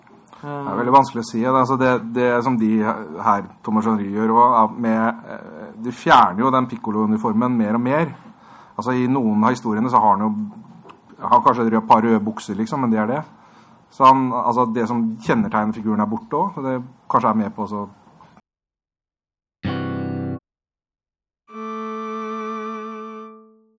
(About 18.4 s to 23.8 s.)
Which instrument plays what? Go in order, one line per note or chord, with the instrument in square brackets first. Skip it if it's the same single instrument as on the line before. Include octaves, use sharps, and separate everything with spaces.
[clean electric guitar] G2 C3 E3 G3 F#4
[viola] A3 D6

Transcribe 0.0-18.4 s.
Det er veldig vanskelig å si. Det, altså det, det som de her, Thomas Henry, gjør også, med, eh, De fjerner jo den piccolo-uniformen mer og mer. Altså I noen av historiene så har han jo har kanskje et par røde bukser, liksom, men det er det. Så han, altså Det som kjennetegner figuren, er borte òg. Det kanskje er med på så